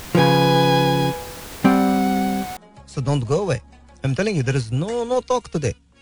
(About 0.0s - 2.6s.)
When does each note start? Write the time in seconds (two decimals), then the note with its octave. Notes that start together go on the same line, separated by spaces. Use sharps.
0.15 C#3 F3 B4 G#5
1.64 G3 C4 D5 F#5